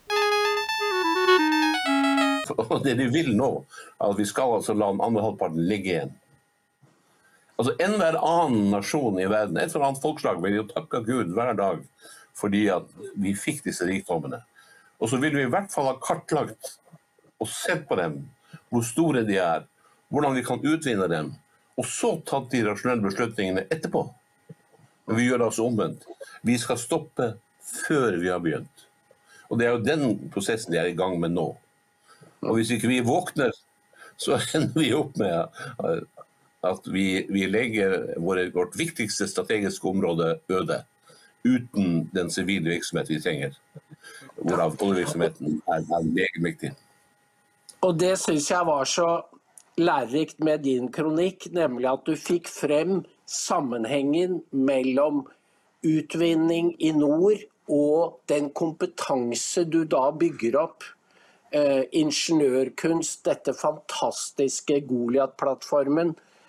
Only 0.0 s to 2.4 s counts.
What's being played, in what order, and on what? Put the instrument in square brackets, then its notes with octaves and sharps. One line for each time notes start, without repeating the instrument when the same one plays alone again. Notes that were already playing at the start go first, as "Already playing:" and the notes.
[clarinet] G#4 [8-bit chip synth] G#5
[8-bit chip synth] A5
G#5
G#5
A5
A5
A5
[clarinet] G#4
F#4
E4
F#4
F#4
D#4
[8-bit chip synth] A5
G#5
F#5
[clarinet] C#4 [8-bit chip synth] E5
[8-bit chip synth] E5
E5
D#5